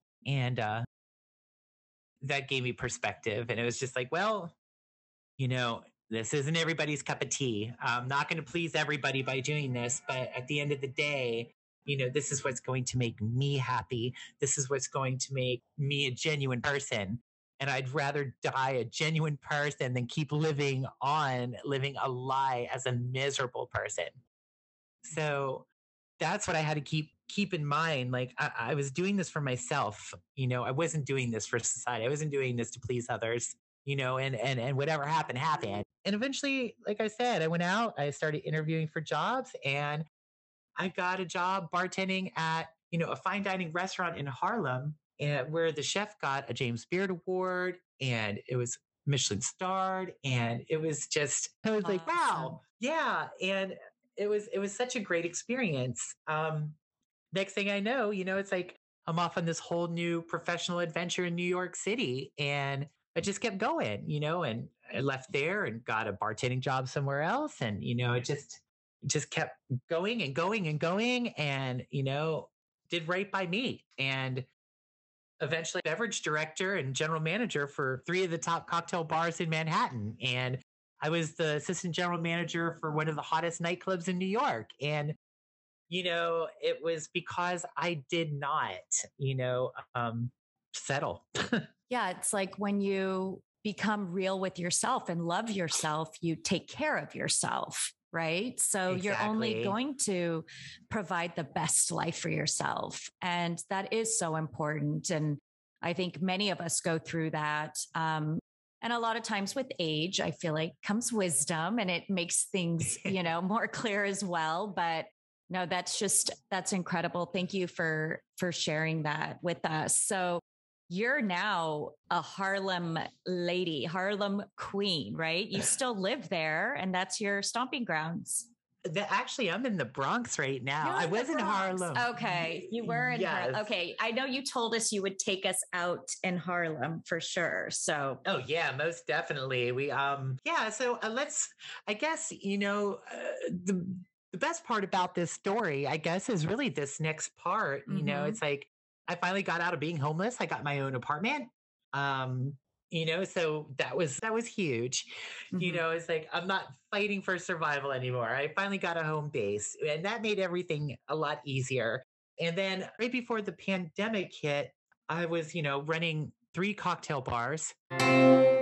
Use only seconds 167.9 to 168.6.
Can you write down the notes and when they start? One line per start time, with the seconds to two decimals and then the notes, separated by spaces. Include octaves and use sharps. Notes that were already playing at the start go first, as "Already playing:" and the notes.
Already playing: C3 F3
168.00 C4